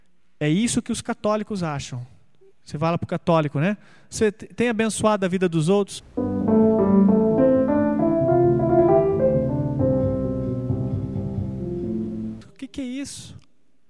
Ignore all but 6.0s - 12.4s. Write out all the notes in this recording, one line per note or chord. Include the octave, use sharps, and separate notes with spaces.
G2 B3
A1
A3
A1
G3
A1
A1 A3
E3
C4
A1
D4
A1
E3 E4
C3
F4
D2
E4
E3 F4
E4
E3 G4
D2
C5
C3
D4
D2
C2 C4
C2
B2
B2
C2
C2
C2
C2
F3
A2
A2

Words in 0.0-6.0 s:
É isso que os católicos acham. Você fala para o católico, né? Você tem abençoado a vida dos outros?